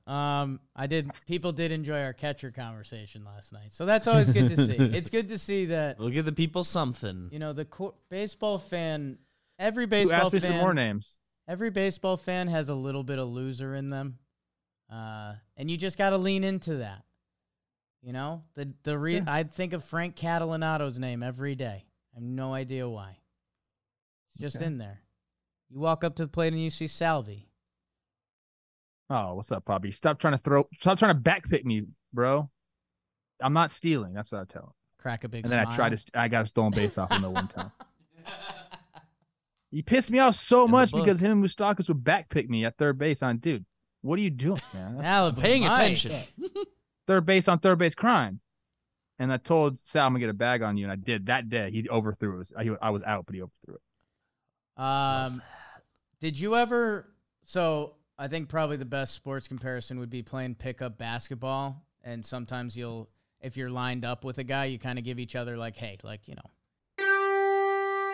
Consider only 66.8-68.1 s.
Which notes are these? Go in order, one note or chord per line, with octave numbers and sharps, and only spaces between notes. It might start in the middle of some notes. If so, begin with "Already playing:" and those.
G4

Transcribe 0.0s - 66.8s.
Um, I did. People did enjoy our catcher conversation last night, so that's always good to see. It's good to see that We'll give the people something. you know the co- baseball fan. Every Who baseball asked me fan. some more names? Every baseball fan has a little bit of loser in them, uh, and you just got to lean into that. You know, the the re- Yeah. I think of Frank Catalanotto's name every day. I have no idea why. It's just Okay. in there. You walk up to the plate and you see Salvy. Oh, what's up, Bobby? Stop trying to throw. Stop trying to backpick me, bro. I'm not stealing. That's what I tell him. Crack a big And then I tried to. St- I got a stolen base off him the one time. He pissed me off so In much because him and Moustakas would backpick me at third base on dude. What are you doing, man? That's Malibu, Paying attention. third base on third base crime. And I told Sal I'm gonna get a bag on you, and I did that day. He overthrew it. I, I was out, but he overthrew it. Um, did you ever? So I think probably the best sports comparison would be playing pickup basketball, and sometimes you'll, if you're lined up with a guy, you kind of give each other like, hey, like you know,